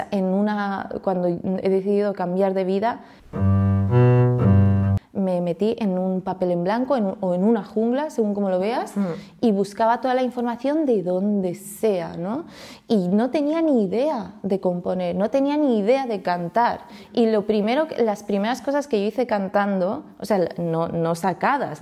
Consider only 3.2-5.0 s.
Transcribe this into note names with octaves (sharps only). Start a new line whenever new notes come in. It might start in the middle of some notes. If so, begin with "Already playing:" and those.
G2
B2
G2